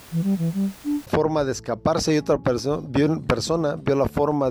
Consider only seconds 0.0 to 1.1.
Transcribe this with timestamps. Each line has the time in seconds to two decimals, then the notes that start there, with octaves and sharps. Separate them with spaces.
0.12 E3
0.23 G3
0.38 E3
0.54 G3
0.85 D4